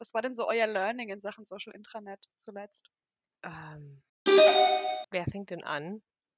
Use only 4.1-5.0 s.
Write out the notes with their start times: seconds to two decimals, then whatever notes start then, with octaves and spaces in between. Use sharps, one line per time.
4.28 G4
4.38 D#5
4.48 F#5